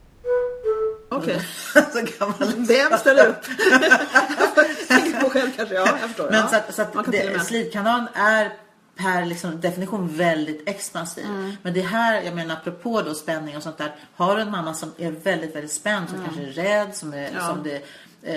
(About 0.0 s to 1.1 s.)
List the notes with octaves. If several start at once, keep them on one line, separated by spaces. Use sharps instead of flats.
B4
A4